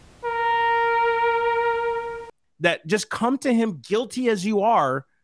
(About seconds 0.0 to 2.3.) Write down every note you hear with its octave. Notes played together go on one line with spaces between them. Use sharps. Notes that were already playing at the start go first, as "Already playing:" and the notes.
A#4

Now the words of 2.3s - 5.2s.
That just come to him guilty as you are,